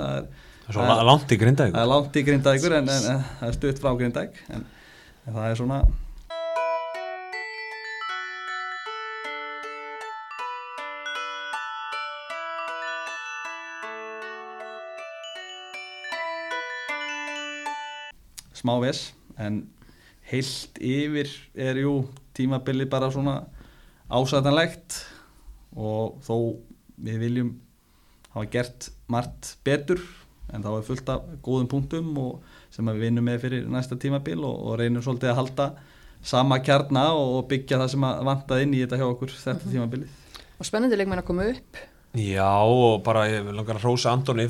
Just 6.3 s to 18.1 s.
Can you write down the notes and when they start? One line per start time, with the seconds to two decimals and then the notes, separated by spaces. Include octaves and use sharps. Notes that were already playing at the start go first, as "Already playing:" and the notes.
Already playing: E4 E5
6.56 B4 D7
6.94 F#4
7.32 A4 B6
7.54 D7
7.58 B6
7.71 A5
7.84 A6
8.01 E6
8.09 F#4 F#6
8.47 F#5 A6
8.60 B6
8.72 A6
8.86 A4 E6
9.24 D4
9.63 A4
10.01 A5
10.31 D6
10.38 B4 E6
10.78 D4
11.06 F#6
11.15 B4 E6
11.53 A5 D6
11.92 D5 E6
12.30 E4 D6
12.59 D6
12.68 B4 E6
12.82 A6
12.87 F#6
13.06 A5 E7
13.26 E7
13.45 E4 E7
13.82 A3
14.22 F#4
14.60 E5
14.97 D5 E7
15.24 F#7
15.35 F#4
15.49 F#7
15.74 D5 D7
16.04 A6
16.12 E4 B6
16.51 B4 F#6
16.70 A6
16.89 D4 D7
17.01 F#7
17.09 E7
17.27 D5 E7
17.36 F#7
17.46 E7
17.66 A5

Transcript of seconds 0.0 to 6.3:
Það er, það er langt í grindaðíkur það er langt í grindaðíkur en, en, en það er stutt frá grindaðík en það er svona